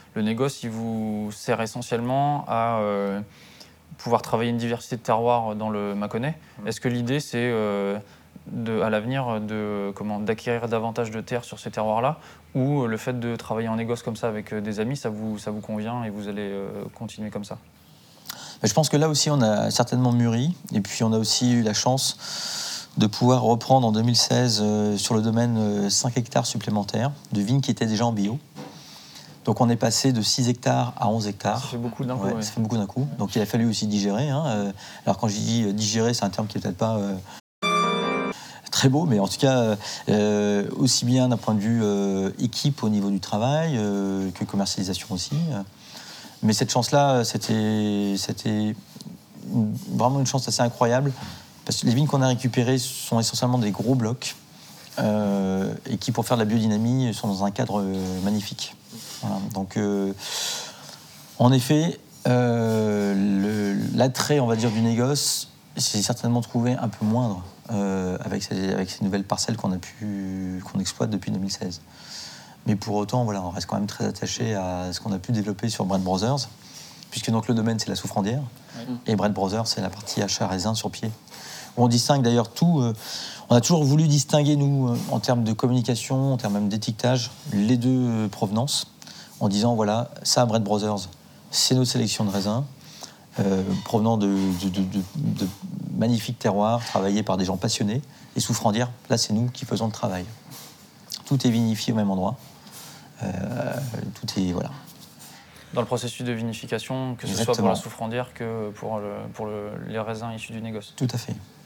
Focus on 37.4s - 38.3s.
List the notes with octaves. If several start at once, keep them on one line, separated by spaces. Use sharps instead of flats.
F3 G#3 D6
G3 A#3
G#3 C4